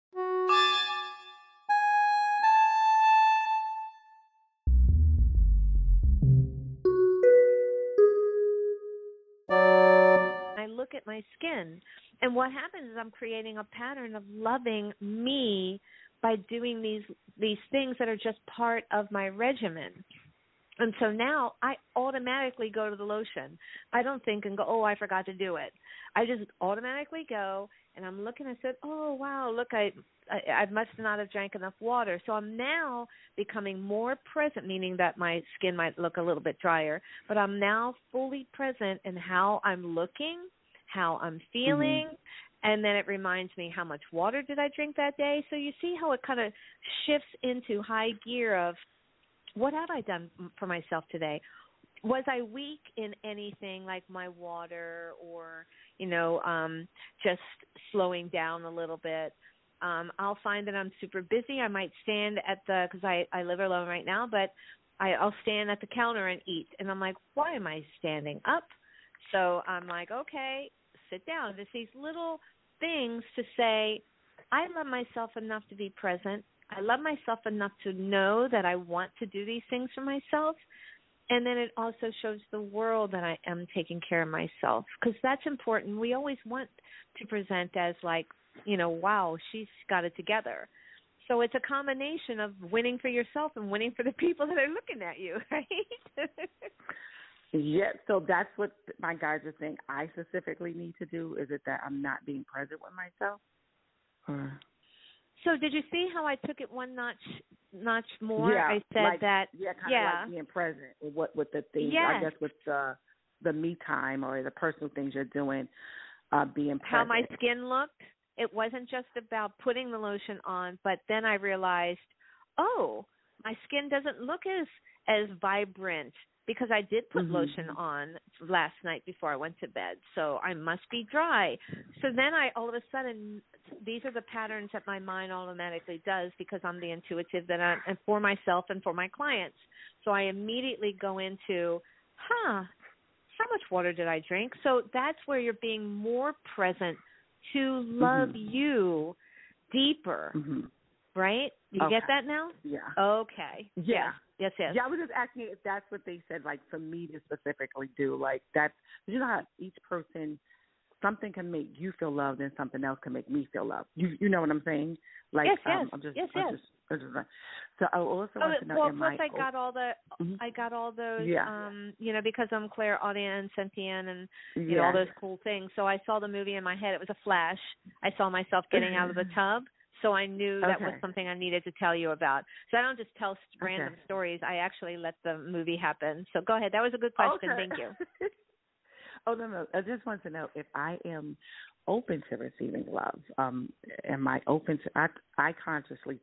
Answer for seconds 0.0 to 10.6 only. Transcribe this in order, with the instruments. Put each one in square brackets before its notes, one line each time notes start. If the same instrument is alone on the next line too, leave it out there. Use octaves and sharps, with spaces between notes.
[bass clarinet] F#4
[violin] G#5 A6 [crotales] D6
[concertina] G#5
A5
[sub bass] B1
D#2
A1
G1
F1
C2
C3
[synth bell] F#4
B4
G#4
[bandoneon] F#3 D5